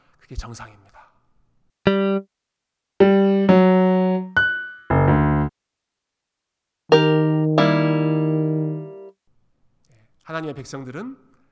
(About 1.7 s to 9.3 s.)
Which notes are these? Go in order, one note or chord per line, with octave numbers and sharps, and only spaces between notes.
G3
G3
F#3
F#6
F#1
D2
D#3 G4 A#4
G3 A#3 E4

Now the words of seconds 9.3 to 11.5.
예, 하나님의 백성들은